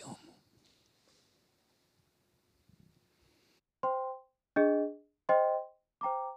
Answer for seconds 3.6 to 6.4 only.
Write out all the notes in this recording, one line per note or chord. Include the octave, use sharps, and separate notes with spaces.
C5 G5 C6
D4 G#4 D#5
C5 D#5 G5 C6
C5 G5 A#5 D6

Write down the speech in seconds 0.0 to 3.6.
amo.